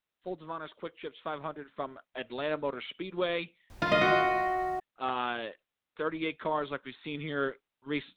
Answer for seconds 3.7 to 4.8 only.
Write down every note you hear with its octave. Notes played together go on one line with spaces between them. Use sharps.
F4
D#5
F#4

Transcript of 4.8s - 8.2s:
Uh, 38 cars like we've seen here re-